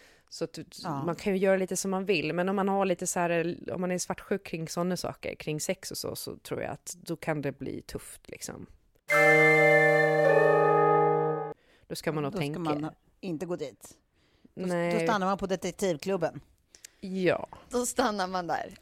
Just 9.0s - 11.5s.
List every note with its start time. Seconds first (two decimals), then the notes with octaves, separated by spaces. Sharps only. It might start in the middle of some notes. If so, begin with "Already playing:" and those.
9.10 D#3 D5 E6 G6 C7
10.25 G#4 A4 C#5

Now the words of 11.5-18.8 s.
Då ska man nog Då tänka. ska man inte gå dit. Då, Nej, då stannar man på detektivklubben. ja. Då stannar man där.